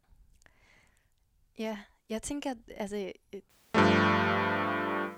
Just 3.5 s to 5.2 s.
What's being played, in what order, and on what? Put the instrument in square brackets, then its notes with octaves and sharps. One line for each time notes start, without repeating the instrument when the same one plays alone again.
[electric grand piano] G2 F3 G3 A3